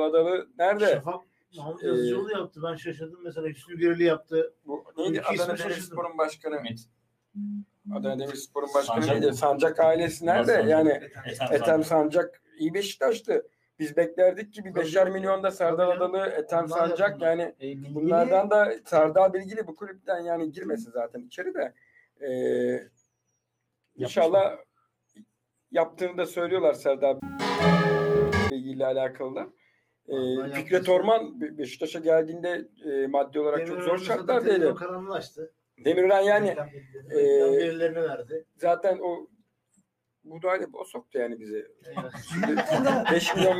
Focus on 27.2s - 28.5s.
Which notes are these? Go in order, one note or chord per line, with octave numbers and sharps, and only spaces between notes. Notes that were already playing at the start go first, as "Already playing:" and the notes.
C#4
F#3 G#3 A#3
D#2 F3 G#4 C5 D5 E5
D2 F4
G2 G#3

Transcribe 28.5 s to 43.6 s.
Bilgi ile alakalı da. Ee, Vallahi Fikret. Orman Be- Beşiktaş'a geldiğinde e, maddi olarak çok Demirören zor televizyon kanalını açtı. Demirören yani e, verdi. zaten o bu da o soktu yani bizi. Burada, 5 milyon